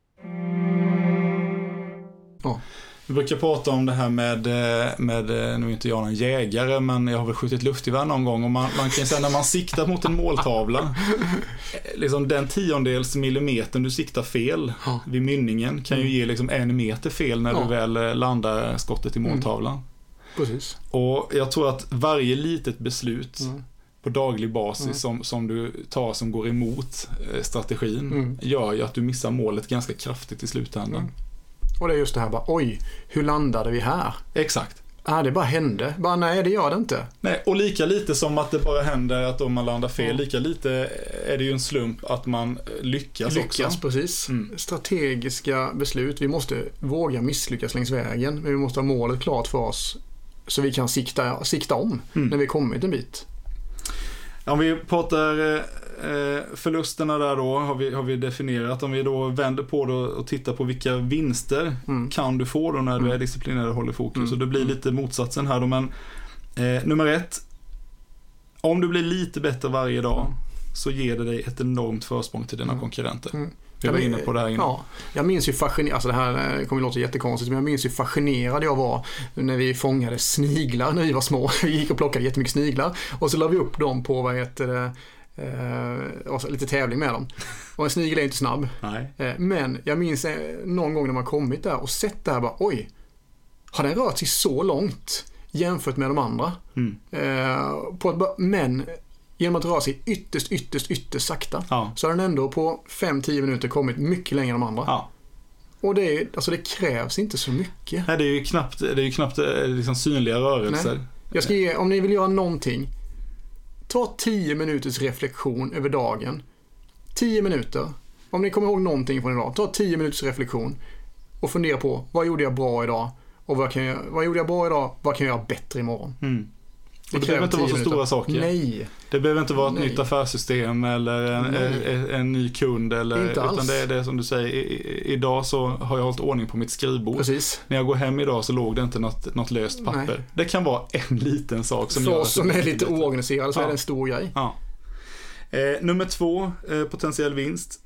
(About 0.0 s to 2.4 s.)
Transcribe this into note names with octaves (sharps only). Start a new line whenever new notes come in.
F3 G3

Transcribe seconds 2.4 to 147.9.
Ja. Vi brukar prata om det här med, eh, med eh, nu är inte jag någon jägare, men jag har väl skjutit luftgevär någon gång och man, man kan säga när man siktar mot en måltavla, eh, liksom den tiondels millimetern du siktar fel ja. vid mynningen kan ju mm. ge liksom en meter fel när ja. du väl landar skottet i mm. måltavlan. Mm. Precis. Och jag tror att varje litet beslut mm. på daglig basis mm. som, som du tar som går emot strategin mm. gör ju att du missar målet ganska kraftigt i slutändan. Och det är just det här bara, oj, hur landade vi här? Exakt. Ja, det bara hände. Bara nej, det gör det inte. Nej, och lika lite som att det bara händer att om man landar fel, mm. lika lite är det ju en slump att man lyckas, lyckas också. Lyckas, precis. Mm. Strategiska beslut. Vi måste våga misslyckas längs vägen, men vi måste ha målet klart för oss så vi kan sikta, sikta om mm. när vi kommit en bit. Om vi pratar eh, förlusterna där då har vi, har vi definierat. Om vi då vänder på det och tittar på vilka vinster mm. kan du få då när du är mm. disciplinerad och håller fokus. Mm. Och det blir mm. lite motsatsen här då. Men eh, nummer ett. Om du blir lite bättre varje dag så ger det dig ett enormt försprång till dina mm. konkurrenter. Vi var inne på det här innan. Ja, jag minns ju fascinerad, alltså det här eh, kommer att låta jättekonstigt, men jag minns hur fascinerad jag var när vi fångade sniglar när vi var små. Vi gick och plockade jättemycket sniglar och så la vi upp dem på, vad heter det, Eh, lite tävling med dem. Och en snigel är inte snabb. Eh, men jag minns eh, någon gång när man kommit där och sett det här bara oj. Har den rört sig så långt jämfört med de andra? Mm. Eh, på att, men genom att röra sig ytterst, ytterst, ytterst sakta ja. så har den ändå på 5-10 minuter kommit mycket längre än de andra. Ja. Och det, är, alltså det krävs inte så mycket. Nej, det är ju knappt, det är ju knappt eh, liksom synliga rörelser. Nej. Jag ska ge, om ni vill göra någonting, ta 10 minuters reflektion över dagen. 10 minuter. Om ni kommer ihåg någonting från idag, ta 10 minuters reflektion och fundera på vad gjorde jag bra idag? Och vad, kan jag, vad gjorde jag bra idag? Vad kan jag göra bättre imorgon? Mm. Det, det behöver inte vara så minuter. stora saker. Nej. Det behöver inte vara ett Nej. nytt affärssystem eller en, en, en, ny kund. Eller, inte alls. Utan det är det som du säger. I, idag så har jag hållit ordning på mitt skrivbord. Precis. När jag går hem idag så låg det inte något, något löst papper. Nej. Det kan vara en liten sak som För gör oss som är lite oorganiserade så ja. är det en stor grej. Ja. Eh, nummer två, eh, potentiell vinst.